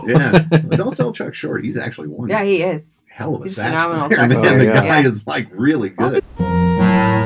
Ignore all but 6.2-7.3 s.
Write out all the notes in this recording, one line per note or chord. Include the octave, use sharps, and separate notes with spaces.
F2 F3 A#4
A2 F#3 A3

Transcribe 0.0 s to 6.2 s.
yeah, don't sell Chuck short. He's actually one yeah, he is. hell of a He's sax phenomenal player, sax man. player, The yeah. guy Yeah. is like really A lot of good.